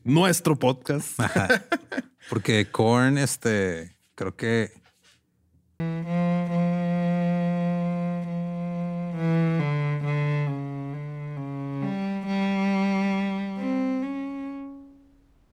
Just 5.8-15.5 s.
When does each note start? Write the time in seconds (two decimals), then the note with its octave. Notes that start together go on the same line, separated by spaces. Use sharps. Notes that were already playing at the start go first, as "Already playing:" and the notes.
Already playing: E3
6.06 F3
6.50 F3
8.27 F3
9.15 E3
9.59 D3
10.05 D3
10.48 C#3
10.93 D3
11.37 C#3
11.82 G3
12.26 G3
13.58 C4
14.03 C#4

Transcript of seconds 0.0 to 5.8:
nuestro podcast. Ajá. Porque Korn, este, creo que